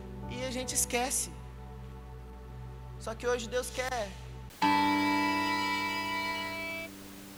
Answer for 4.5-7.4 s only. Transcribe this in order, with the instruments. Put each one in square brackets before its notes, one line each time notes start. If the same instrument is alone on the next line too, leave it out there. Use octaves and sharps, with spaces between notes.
[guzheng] G2 [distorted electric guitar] E4 [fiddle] A#4 B5 [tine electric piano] A5